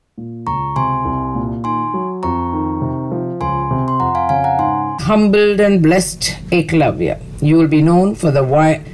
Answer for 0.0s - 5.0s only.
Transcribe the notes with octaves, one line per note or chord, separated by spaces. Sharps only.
A#2
C#2 A#5 C#6
C3 G#5 C6
C2
A#2
D#3 G#5 C6
F#3
F2 A#5 C#6
D#3
C3
F3
C#2 G#5 C6
C3
C6
F2 F#5 A#5
F5 G#5
C#3 F5 G#5
F#5 A#5
G#2 G#5 C6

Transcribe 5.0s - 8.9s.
humbled and blessed Eklavya. You will be known for the wi-